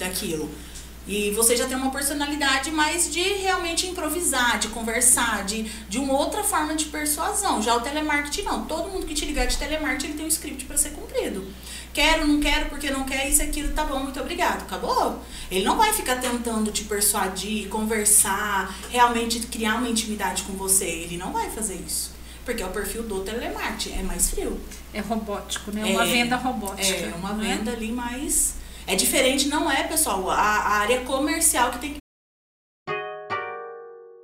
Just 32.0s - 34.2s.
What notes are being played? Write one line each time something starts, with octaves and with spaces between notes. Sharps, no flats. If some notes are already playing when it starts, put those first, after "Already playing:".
F#4 G#4 D#5
F#4 G4 A#4 D5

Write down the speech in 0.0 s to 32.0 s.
daquilo. E você já tem uma personalidade mais de realmente improvisar, de conversar, de, de uma outra forma de persuasão. Já o telemarketing não. Todo mundo que te ligar de telemarketing ele tem um script para ser cumprido. Quero, não quero, porque não quer, isso, aquilo, tá bom, muito obrigado. Acabou. Ele não vai ficar tentando te persuadir, conversar, realmente criar uma intimidade com você. Ele não vai fazer isso. Porque é o perfil do telemarketing, é mais frio. É robótico, né? É uma venda robótica. É, uma né? venda ali mais é diferente, não é, pessoal, a, a, área comercial que tem que